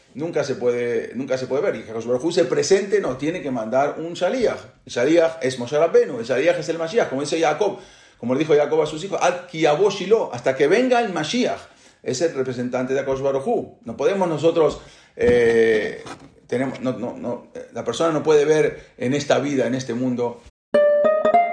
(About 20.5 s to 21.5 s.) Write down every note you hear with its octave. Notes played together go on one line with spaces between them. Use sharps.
D5
D#5
D#5
F5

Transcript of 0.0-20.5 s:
nunca se puede, nunca se puede ver. Y que Baruj se presente, nos tiene que mandar un Shaliach. El Shaliach es Moshe Rabbeinu, el Shaliach es el Mashiach, como dice Jacob, como le dijo Jacob a sus hijos, Shiloh, hasta que venga el Mashiach. Es el representante de Hu. No podemos nosotros... eh, tenemos, no, no, no, la persona no puede ver en esta vida, en este mundo,